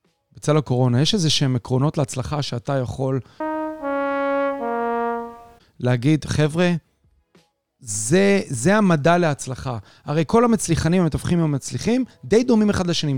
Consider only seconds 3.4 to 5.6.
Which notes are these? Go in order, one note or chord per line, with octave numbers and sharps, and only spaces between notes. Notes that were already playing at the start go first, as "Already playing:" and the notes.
Already playing: D#4
C#4
A#3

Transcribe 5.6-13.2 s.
להגיד, חבר'ה, זה, זה המדע להצלחה. הרי כל המצליחנים, המתווכים המצליחים, די דומים אחד לשני.